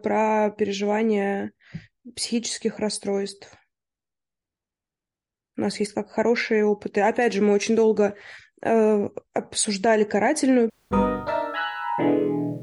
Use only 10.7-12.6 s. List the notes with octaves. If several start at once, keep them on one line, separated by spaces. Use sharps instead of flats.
G1 G2 B2 B3 A#4 D#5
D4 D#4 A#4 E5 A5
G#5 A#5 B5 E6 F#6
B2 D3 E3 G#3